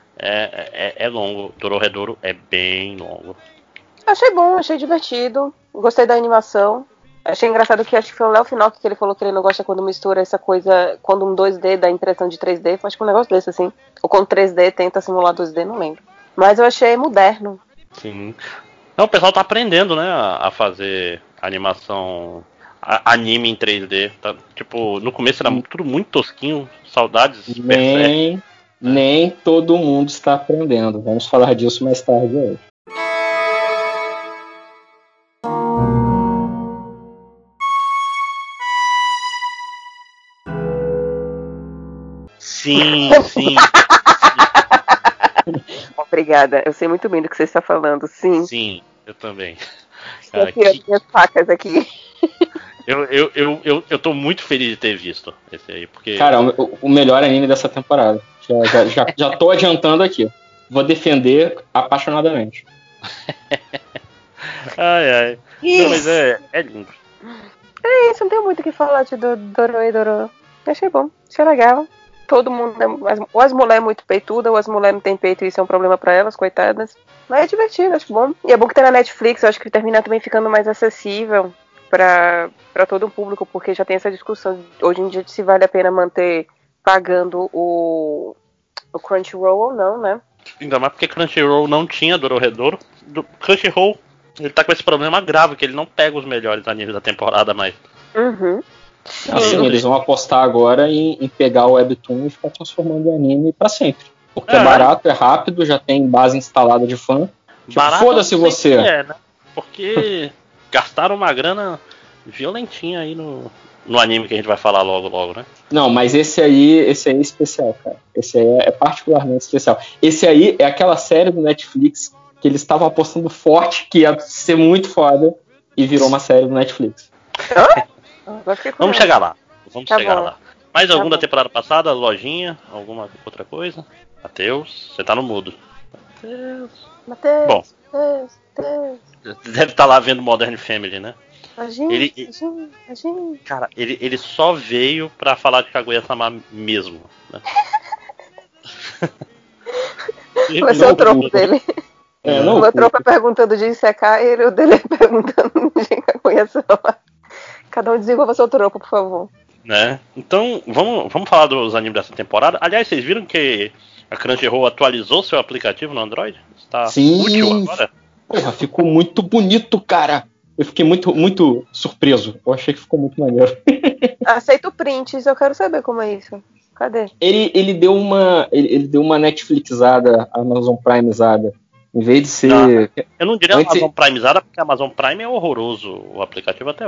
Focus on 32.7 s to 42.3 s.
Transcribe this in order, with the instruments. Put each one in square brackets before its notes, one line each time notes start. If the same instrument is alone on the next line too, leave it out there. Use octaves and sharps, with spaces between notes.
[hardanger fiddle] E4 C#6 [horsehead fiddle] A4 D#5
[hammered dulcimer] D#3 A#3
[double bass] C2 B2
F#3
[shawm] C#6
B5
[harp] C#2 E3 C4 E4 B4